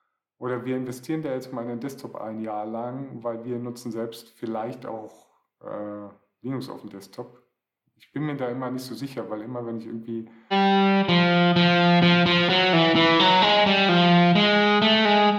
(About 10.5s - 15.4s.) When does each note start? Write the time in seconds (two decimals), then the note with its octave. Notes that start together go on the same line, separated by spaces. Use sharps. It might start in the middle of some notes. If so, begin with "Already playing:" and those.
Already playing: G3
11.09 F3
11.56 F3
12.02 F3
12.26 F3
12.50 F#3
12.73 E3
12.96 E3
13.19 F#3
13.42 G#3
13.66 G3
13.89 F3
14.35 G#3
14.82 A3
15.05 G#3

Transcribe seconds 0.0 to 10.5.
oder wir investieren da jetzt mal in den Desktop ein Jahr lang, weil wir nutzen selbst vielleicht auch äh, Linux auf dem Desktop. Ich bin mir da immer nicht so sicher, weil immer wenn ich irgendwie